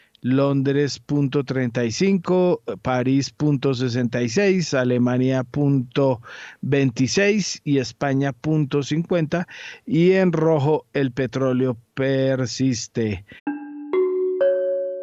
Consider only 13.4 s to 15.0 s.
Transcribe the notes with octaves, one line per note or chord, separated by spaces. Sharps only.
D4
F#4
C#5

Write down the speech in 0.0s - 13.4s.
Londres punto 35, París punto 66, Alemania punto 26 y España punto 50 y en rojo el petróleo persiste,